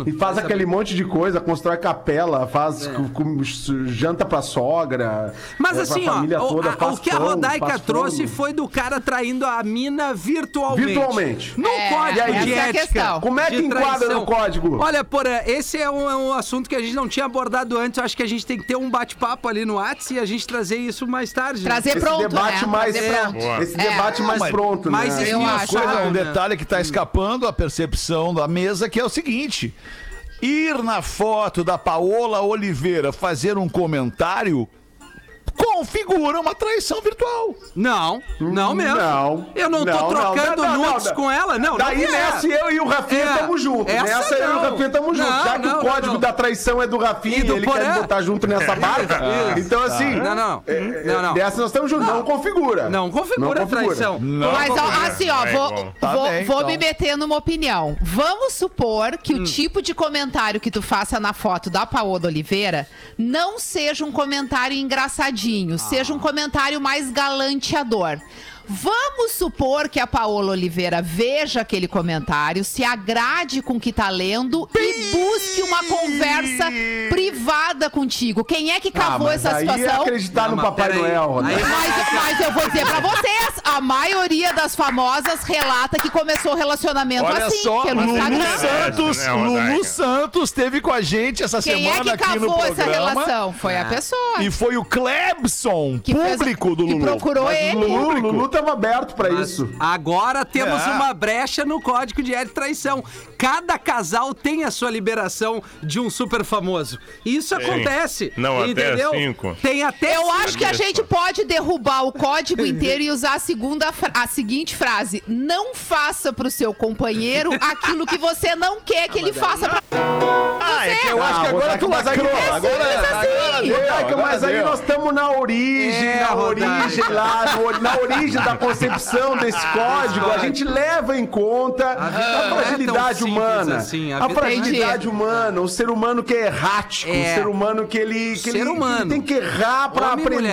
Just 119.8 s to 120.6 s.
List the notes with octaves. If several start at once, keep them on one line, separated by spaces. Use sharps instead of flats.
D#3 F#3 B3 E4
B3 D#4 F#4 B4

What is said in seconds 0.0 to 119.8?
E faz aquele monte de coisa, constrói capela, faz É. janta pra sogra. Mas é, pra assim, ó, toda, a- o que a Rodaica trouxe foi do cara traindo a mina virtualmente. Virtualmente. No É, código de é a ética. questão. Como é que de enquadra traição. no código? Olha, Porã, esse é um, é um assunto que a gente não tinha abordado antes. Eu acho que a gente tem que ter um bate-papo ali no WhatsApp e a gente trazer isso mais tarde. né? Trazer Esse pronto, debate né? mais Trazer é, pronto. Esse É. debate mais Mas- pronto, mas né? acho. coisa, um né? detalhe que tá escapando a percepção da mesa, que é o seguinte: ir na foto da Paola Oliveira fazer um comentário configura uma traição virtual. Não, não mesmo. Não. Eu não, tô Não, não, trocando não, não, nudes não. com ela, não. Daí não nessa eu e o Rafinha É. estamos juntos. Essa Nessa eu e o não. Rafinha estamos juntos. Não, Já que não, o código não. da traição é do Rafinha E do ele quer botar junto nessa barca. então assim. Não, não. é, Não, não. Dessa nós estamos juntos. Não, configura. Não configura a traição. Mas ó, assim, ó, É vou. Tá vou, bem, vou então. me meter numa opinião. Vamos supor que o tipo de comentário que tu faça na foto da Paola Oliveira não seja um comentário engraçadinho, seja um comentário mais galanteador. Vamos supor que a Paola Oliveira veja aquele comentário, se agrade com o que tá lendo e busque uma conversa privada contigo. Quem é que Ah, cavou mas essa aí é situação? acreditar Não, no Papai peraí. Noel. Aí- Mas, mas eu vou dizer pra vocês, a maioria das famosas relata que começou o relacionamento Olha assim, só, pelo Lulu Instagram. Santos, É, né, Lulu? Santos teve com a gente essa Quem é semana que aqui no cavou essa relação? Foi a pessoa. E foi o Klebson, Que fez- público do que Lulu. procurou Mas ele. Lulu, público. Lulu tava aberto pra Mas isso. Agora temos É. uma brecha no código de ética e traição. Cada casal tem a sua liberação de um super famoso. Isso acontece. Não, até entendeu? cinco. Tem até Eu cinco. acho que a gente pode derrubar o código inteiro e usar a, segunda a seguinte frase: Não faça pro seu companheiro aquilo que você não quer que ele faça pra